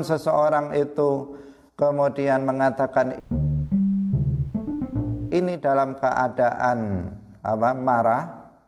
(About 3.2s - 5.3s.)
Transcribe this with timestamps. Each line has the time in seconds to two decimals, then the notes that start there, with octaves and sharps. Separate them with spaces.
3.31 D2 D3 A#3
3.72 G3
4.13 E1 D2 C3
4.54 A3
4.67 D4
4.81 C4
4.95 A#1 A2 D4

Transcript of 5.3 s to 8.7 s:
ini dalam keadaan apa marah